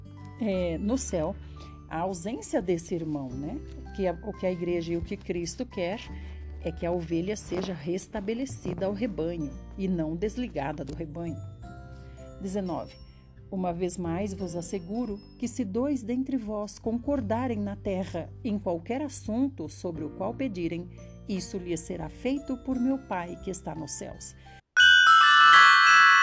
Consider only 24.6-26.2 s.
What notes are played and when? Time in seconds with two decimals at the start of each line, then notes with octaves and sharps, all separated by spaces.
24.77 F#6 G6 F#7
25.07 E6
25.21 D6 A6
25.41 D6
25.53 C#6 G#6 B6 G7
25.86 F#6 E7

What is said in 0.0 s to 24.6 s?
é, no céu a ausência desse irmão, né? O que, a, o que a igreja e o que Cristo quer é que a ovelha seja restabelecida ao rebanho e não desligada do rebanho. 19. Uma vez mais vos asseguro que se dois dentre vós concordarem na terra em qualquer assunto sobre o qual pedirem, isso lhes será feito por meu Pai que está nos céus.